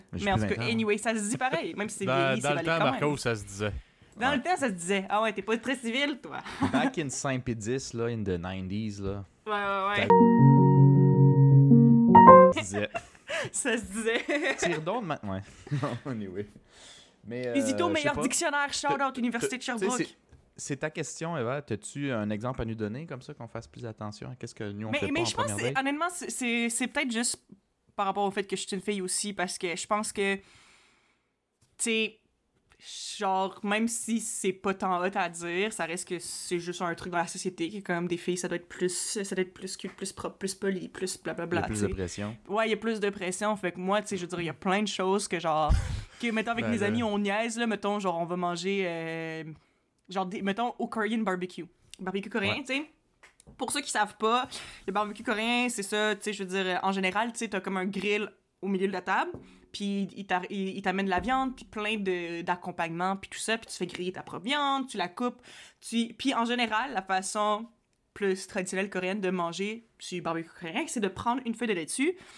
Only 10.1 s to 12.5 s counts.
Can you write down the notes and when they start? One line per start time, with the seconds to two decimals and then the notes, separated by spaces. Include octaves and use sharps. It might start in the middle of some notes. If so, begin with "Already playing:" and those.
Already playing: F#3 A#4 A#5
10.20 A#3
10.38 C#3
10.57 F#3
10.76 C#3
10.95 F#3
11.13 C#3
11.32 C#3
11.51 C#3
11.71 A#3
11.89 A#3
12.08 F#3
12.15 A#5
12.26 F#3 C5 C6